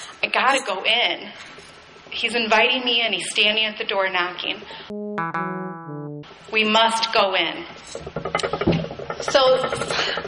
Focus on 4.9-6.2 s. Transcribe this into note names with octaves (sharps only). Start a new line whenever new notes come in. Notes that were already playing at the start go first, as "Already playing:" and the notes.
Already playing: G#3
E3
E3 F#3
D3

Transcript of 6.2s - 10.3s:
We must go in. So,